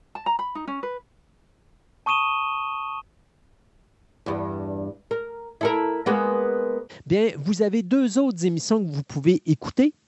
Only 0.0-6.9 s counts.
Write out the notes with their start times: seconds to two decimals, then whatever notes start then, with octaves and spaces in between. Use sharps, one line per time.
0.15 A5
0.26 A#5
0.39 B5
0.55 D#4
0.67 C#4
0.83 B4
2.06 A5 C#6 D#6 D#7 E7 G7
4.26 E2 G2
5.11 A#4
5.61 E4 A4 A#4
6.06 G#3 A#3 B3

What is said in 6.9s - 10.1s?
bien, vous avez deux autres émissions que vous pouvez écouter.